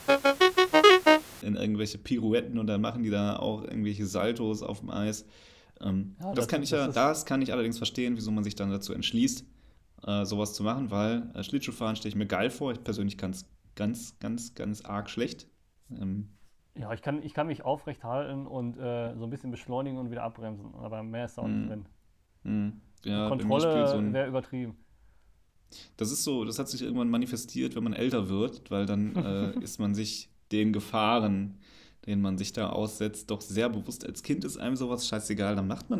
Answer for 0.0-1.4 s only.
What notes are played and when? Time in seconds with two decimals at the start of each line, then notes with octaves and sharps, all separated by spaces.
0.09 C#4
0.25 C#4
0.41 F#4
0.58 F#4
0.74 D#4
0.84 G#4
0.90 F#4
1.07 D#4